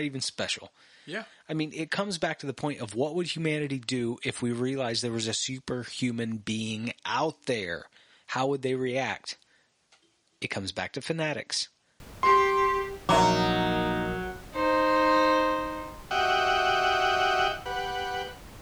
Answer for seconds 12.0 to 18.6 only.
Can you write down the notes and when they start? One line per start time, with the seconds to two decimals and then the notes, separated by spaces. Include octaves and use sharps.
12.23 G4 C6
13.09 A#1 F#3 A#3 D#4 A#4 E5 A#5 D6
14.54 D#4 C5
16.11 F#4 G4 D#5 E5 F#5 G5
17.66 G4 B4 F#5